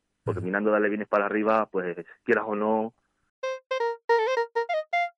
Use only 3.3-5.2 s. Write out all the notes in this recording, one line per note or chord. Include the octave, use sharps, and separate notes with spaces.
C5
C5
A#4
A#4
A4
C5
A#4
A#4
F5
D#5
F5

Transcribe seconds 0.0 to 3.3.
Porque mirando darle bienes para arriba, pues quieras o no,